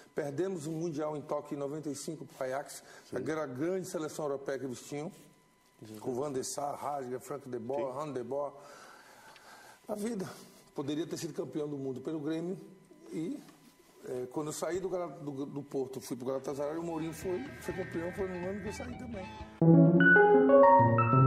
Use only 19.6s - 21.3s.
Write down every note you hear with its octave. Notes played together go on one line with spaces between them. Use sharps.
E3
C#4
F3
F#6
G#4
C4
C#5
A#5
A#2
E6
C3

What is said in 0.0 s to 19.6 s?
Perdemos o um Mundial em Tóquio em 95 para o Ajax, Sim. a grande seleção europeia que eles tinham. Sim. Com Van der Sar, Rasga, Frank de Boer, Han de Boer. A vida. Poderia ter sido campeão do mundo pelo Grêmio e é, quando eu saí do, do, do Porto, fui para o Galatasaray, o Mourinho foi, foi campeão, foi no ano que eu saí também.